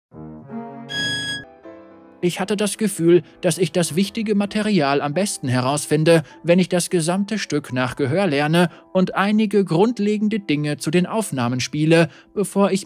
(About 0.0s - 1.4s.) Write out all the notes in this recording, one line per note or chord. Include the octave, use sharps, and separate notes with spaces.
D#2
C#3 A#3
E2 A#2 C#3 G#6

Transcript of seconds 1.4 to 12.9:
Ich hatte das Gefühl, dass ich das wichtige Material am besten herausfinde, wenn ich das gesamte Stück nach Gehör lerne und einige grundlegende Dinge zu den Aufnahmen spiele, bevor ich